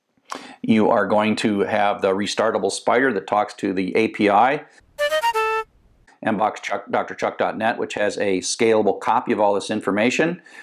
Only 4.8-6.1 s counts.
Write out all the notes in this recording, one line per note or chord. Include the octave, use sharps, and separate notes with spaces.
D5
D#5
A#5
A4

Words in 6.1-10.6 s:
mboxdrchuck.net, which has a scalable copy of all this information.